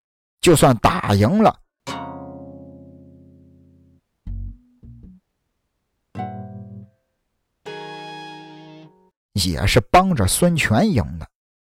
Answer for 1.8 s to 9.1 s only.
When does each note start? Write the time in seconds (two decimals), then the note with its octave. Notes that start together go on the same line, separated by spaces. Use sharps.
1.87 F2 C#3 G#3 C#4 F#5 A#5
4.27 F#1
4.47 B3
4.83 A#1
5.03 F#3
6.15 G2 A#2 G3 C5 E5 F#5
7.66 D#3 F#3 G#4 A#4 G#5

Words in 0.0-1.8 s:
就算打赢了，